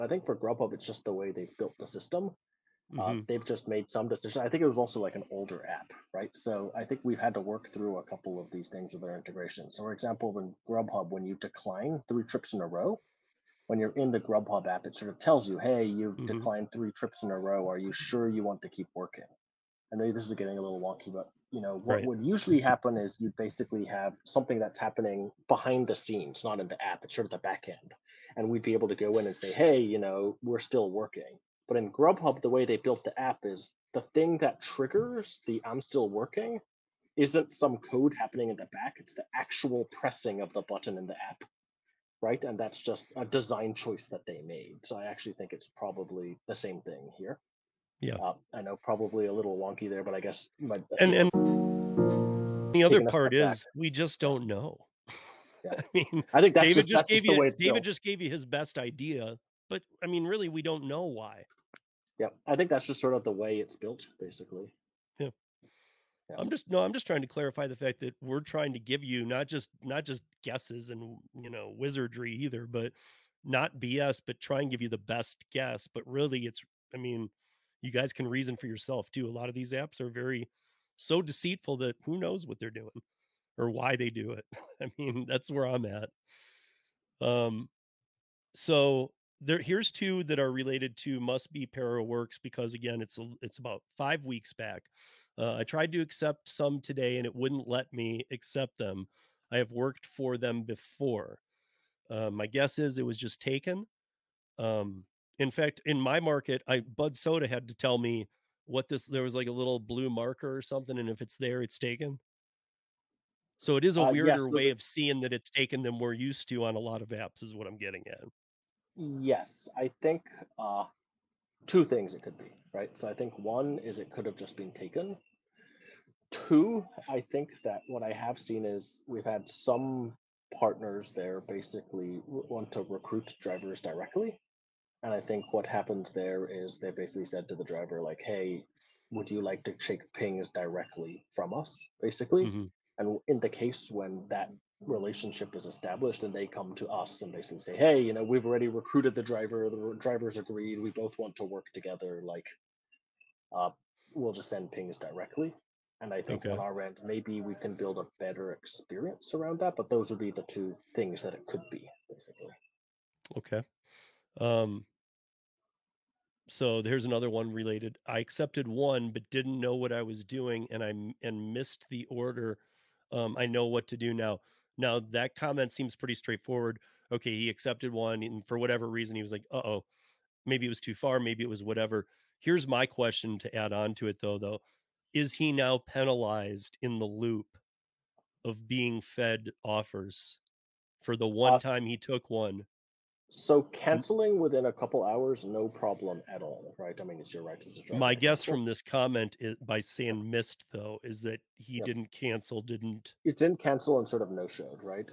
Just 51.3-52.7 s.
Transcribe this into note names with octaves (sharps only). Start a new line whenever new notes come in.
D#3 F#3 A#3
A#2 F3 A#3